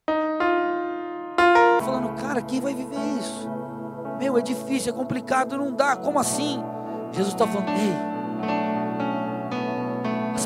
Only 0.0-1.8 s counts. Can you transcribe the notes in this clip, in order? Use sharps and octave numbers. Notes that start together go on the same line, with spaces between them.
D#4
F4
F4
A#4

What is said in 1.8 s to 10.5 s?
falando, cara, quem vai viver isso? Meu, é difícil, é complicado, não dá, como assim? Jesus está falando, ei, as